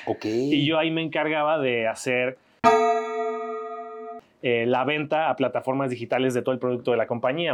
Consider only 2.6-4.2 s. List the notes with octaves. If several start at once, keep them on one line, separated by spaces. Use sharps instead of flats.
B3 A4 F5 D#6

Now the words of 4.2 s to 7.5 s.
eh, la venta a plataformas digitales de todo el producto de la compañía.